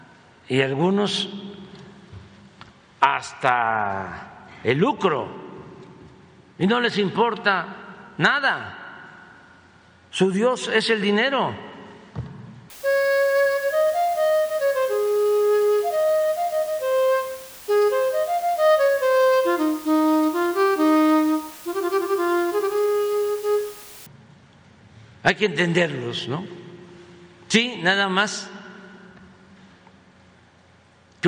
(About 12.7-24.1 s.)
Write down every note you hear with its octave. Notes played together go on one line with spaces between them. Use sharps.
C#5
C#5
D#5
F5
D#5
D#5
C#5
C5
G#4
F5
D#5
F5
D#5
D#5
C5
G#4
C5
D#5
F5
F5
D#5
C#5
C5
F4
D#4
D#4
F4
G4
D#4
F4
G4
F4
G4
F4
G4
F4
G#4
G4
G#4
G#4